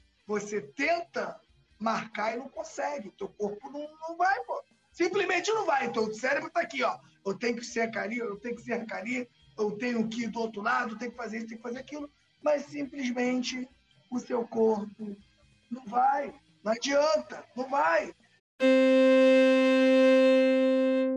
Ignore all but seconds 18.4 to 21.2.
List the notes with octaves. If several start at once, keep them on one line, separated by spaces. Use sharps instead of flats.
C4 C5